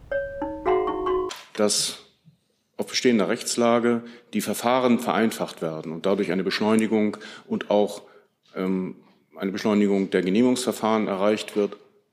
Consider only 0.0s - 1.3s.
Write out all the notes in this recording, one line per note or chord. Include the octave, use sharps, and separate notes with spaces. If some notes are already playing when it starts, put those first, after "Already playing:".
C#5
D#4
F#4 G#4 F5 F#5 A#5 C6
D#4 E4 C#6
F#4 C6 C#6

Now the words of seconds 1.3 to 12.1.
dass auf bestehender Rechtslage die Verfahren vereinfacht werden und dadurch eine Beschleunigung und auch ähm, eine Beschleunigung der Genehmigungsverfahren erreicht wird.